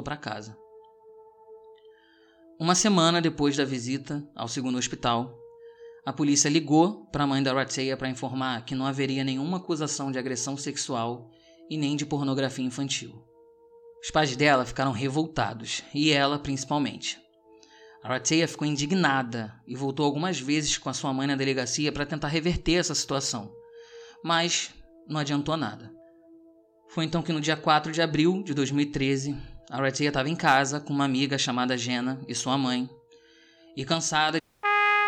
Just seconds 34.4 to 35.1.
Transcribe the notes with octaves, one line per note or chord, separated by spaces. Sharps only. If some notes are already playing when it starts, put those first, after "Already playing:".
G#4